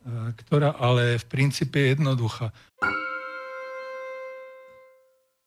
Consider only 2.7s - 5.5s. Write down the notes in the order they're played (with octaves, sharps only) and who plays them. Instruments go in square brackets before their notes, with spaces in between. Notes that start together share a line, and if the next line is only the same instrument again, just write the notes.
[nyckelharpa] C5 [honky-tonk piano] E6 F6 C#7